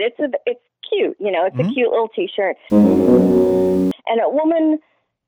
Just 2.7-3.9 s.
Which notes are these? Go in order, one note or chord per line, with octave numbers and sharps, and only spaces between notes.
G#2
F#2
F#2
B2
F#2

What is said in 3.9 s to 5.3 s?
And a woman